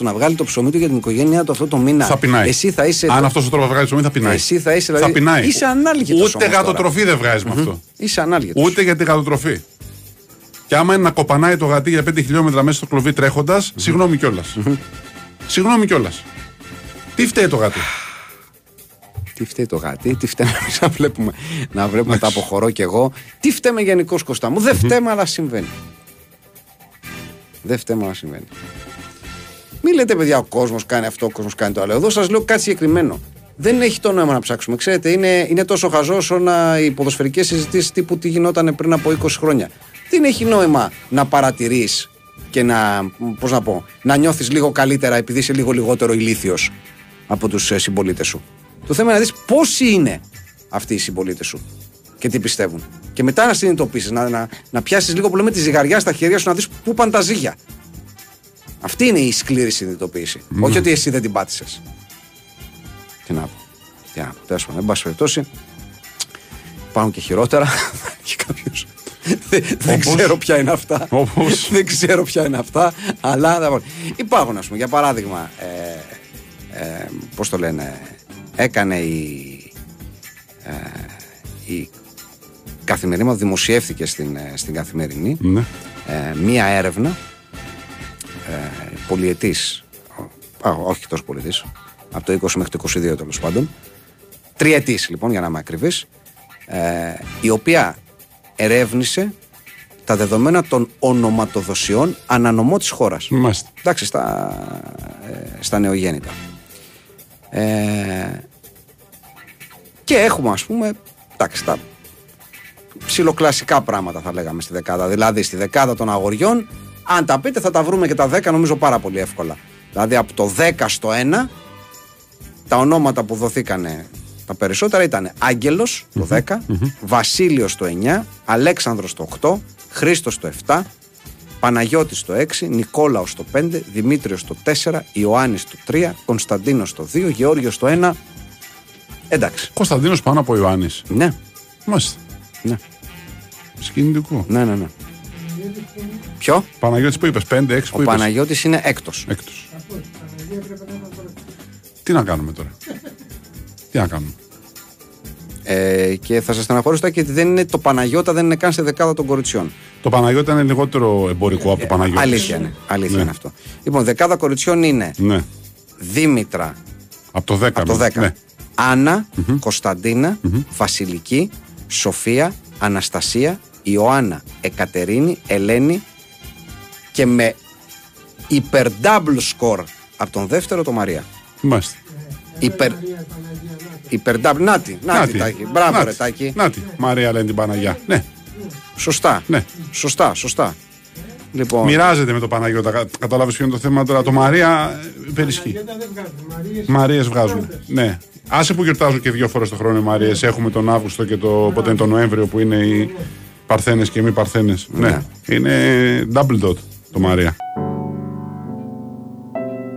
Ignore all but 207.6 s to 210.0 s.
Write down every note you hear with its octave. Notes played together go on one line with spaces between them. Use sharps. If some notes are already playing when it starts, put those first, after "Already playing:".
Already playing: F#5
G2 D3 F#3 A3
B2 A3 C4
B2 G3 C4 E5